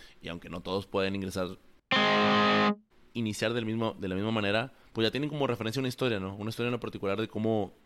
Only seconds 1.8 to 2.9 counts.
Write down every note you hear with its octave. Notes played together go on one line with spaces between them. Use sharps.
G#3 C4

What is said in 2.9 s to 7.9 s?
iniciar del mismo, de la misma manera, pues ya tienen como referencia una historia, ¿no? Una historia en lo particular de cómo,